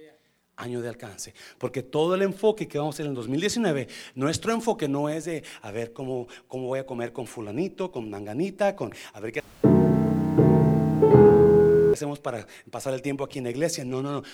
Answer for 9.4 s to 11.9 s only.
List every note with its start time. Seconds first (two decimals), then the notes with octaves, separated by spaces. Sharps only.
9.64 F#2 D#3 A3
10.38 F#2 D#3 A3
11.02 A4
11.11 E2 C#3 G#3 G#4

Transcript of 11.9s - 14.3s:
hacemos para pasar el tiempo aquí en la iglesia. No, no, no.